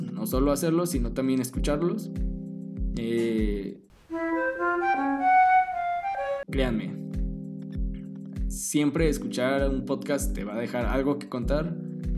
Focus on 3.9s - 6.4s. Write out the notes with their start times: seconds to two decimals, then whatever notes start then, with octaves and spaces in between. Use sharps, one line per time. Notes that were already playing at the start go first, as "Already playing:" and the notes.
4.11 E4
4.34 C5
4.58 F4
4.81 G5
4.96 C#4
5.19 F#5
5.72 F5
6.02 G5
6.17 C#5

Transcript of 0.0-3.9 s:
no solo hacerlos, sino también escucharlos. Eh,